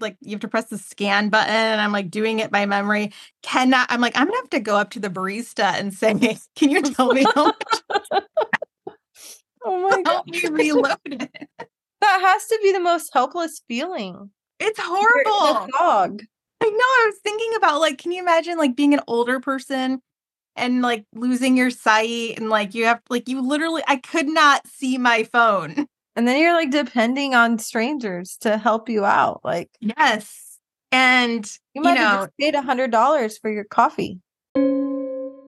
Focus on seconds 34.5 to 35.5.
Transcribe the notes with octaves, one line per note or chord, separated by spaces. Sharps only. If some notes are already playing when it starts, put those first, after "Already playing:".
C#4 C5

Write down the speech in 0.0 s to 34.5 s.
Like you have to press the scan button, and I'm like doing it by memory. Cannot. I'm like, I'm gonna have to go up to the barista and say, can you tell me how much Oh my god. help me reload it? That has to be the most helpless feeling. It's horrible. a fog. I know. I was thinking about like, can you imagine like being an older person and like losing your sight and like you have like you literally I could not see my phone. And then you're like depending on strangers to help you out. Like Yes. And you you, might have know, just paid a hundred dollars for your coffee.